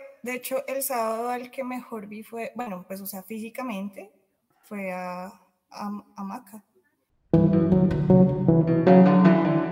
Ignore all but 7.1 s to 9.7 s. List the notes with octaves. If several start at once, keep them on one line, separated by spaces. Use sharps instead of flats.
G2 E3
F#2
D3 F#3
D3
C#3 F#3
D3
C#3 E3
B2
C#3 F#3
D3
E3
D3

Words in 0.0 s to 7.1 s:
de hecho el sábado al que mejor vi fue, bueno, pues o sea, físicamente fue a, a, Maca.